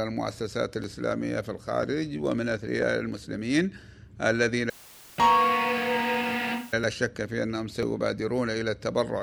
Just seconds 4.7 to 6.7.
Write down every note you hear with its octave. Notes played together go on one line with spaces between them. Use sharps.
A#3 B3 B4 A#5 C#6